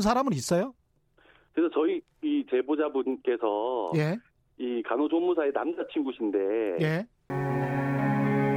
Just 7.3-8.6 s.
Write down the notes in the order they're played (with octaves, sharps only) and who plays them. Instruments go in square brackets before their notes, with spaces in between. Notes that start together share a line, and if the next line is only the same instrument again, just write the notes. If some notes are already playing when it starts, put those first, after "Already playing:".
Already playing: [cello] C#3 [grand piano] F#3 F#4
[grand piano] B2
C#4
G#3
G#4